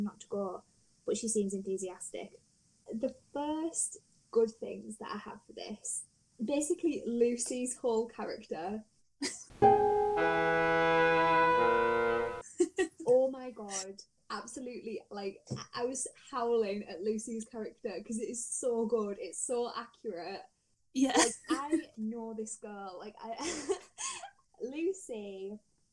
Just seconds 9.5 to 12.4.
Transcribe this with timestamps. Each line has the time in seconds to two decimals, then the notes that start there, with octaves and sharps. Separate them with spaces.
9.62 G#4 G5
10.17 E3 B4
11.56 A#2